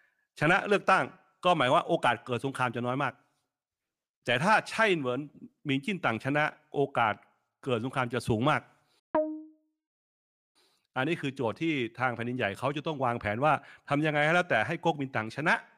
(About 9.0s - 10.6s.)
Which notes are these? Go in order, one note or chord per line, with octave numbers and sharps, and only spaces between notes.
D#4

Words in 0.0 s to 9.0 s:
ชนะเลือกตั้งก็หมายว่าโอกาสเกิดสงครามจะน้อยมากแต่ถ้าใช่เหมือนมินจิ้นตั๋งชนะ โอกาสเกิดสงครามจะสูงมาก